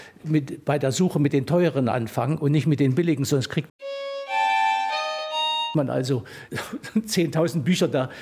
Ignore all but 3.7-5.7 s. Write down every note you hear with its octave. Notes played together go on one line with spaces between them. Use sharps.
C#5
G5 A5
D#5
A#5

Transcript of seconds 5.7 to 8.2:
man also 10.000 Bücher da.